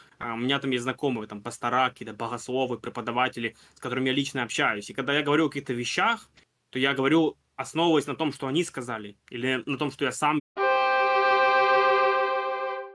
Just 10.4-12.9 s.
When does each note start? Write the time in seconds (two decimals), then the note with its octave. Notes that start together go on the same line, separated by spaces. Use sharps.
10.58 G4 C5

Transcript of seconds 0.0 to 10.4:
э, у меня там есть знакомые, там пастора, какие-то богословы, преподаватели, с которыми я лично общаюсь. И когда я говорю о каких-то вещах, то я говорю основываясь на том, что они сказали, или на том, что я сам